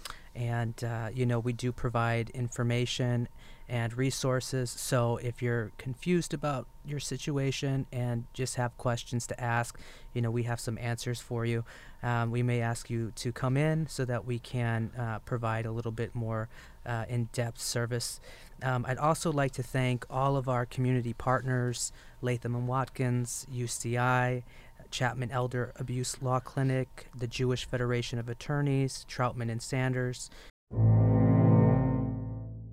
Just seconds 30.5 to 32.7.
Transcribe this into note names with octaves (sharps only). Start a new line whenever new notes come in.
A1 C3